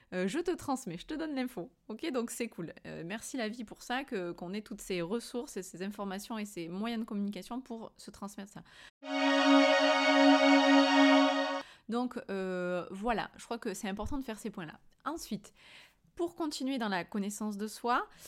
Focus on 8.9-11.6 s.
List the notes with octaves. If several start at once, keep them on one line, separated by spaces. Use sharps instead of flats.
C#4 D#5 F#5 A#5 C#6